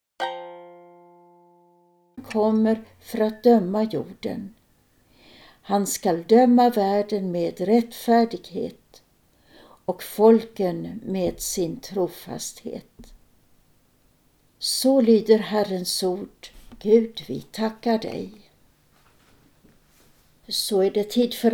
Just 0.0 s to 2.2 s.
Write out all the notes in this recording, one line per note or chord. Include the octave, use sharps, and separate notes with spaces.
F3 G5 A#5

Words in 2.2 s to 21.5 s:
kommer för att döma jorden. Han skall döma världen med rättfärdighet och folken med sin trofasthet. Så lyder Herrens ord. Gud, vi tackar dig. Så är det tid för